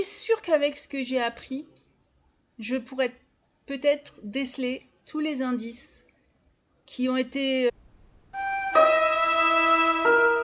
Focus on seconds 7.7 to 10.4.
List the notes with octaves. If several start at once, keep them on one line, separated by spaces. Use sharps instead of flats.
G5
E4 D#5 E5
A#4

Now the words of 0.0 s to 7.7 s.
sûre qu'avec ce que j'ai appris, je pourrais peut-être déceler tous les indices qui ont été